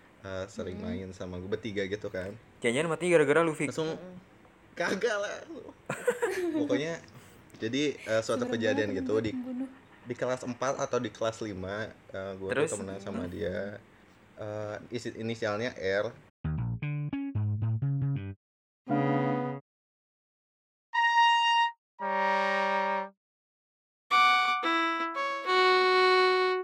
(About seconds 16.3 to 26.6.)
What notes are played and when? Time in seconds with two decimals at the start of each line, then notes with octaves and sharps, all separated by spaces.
16.44 D#2
16.58 A#1
16.82 D3
17.13 C#4
17.35 G#2
17.62 A2
17.82 C#3
18.01 C#3
18.16 G2
18.89 C#3 A3 B3 D4 F5
20.95 A#5
22.01 G3 C#5 A#5
24.11 F#5 D6
24.63 E4
25.15 C#5
25.46 F#4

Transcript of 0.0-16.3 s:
uh, sering main sama gua bertiga gitu kan. jangan mati gara-gara lu Fik Langsung kagak lah. Pokoknya jadi uh, suatu Serem kejadian gitu di di kelas 4 atau di kelas 5 uh, gue Terus? tuh temenan sama dia uh, isi- inisialnya R